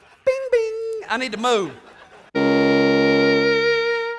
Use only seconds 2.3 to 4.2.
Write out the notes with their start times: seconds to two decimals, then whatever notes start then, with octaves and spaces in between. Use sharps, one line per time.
2.35 C#2 A#4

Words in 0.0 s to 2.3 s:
Bing, bing, I need to move.